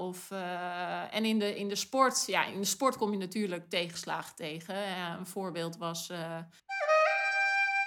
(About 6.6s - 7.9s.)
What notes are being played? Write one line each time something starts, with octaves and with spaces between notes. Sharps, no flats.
G5
D5
D#5
G5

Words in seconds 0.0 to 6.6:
Of, uh, en in de, in de sport, ja, in de sport kom je natuurlijk tegenslagen tegen. Een voorbeeld was uh,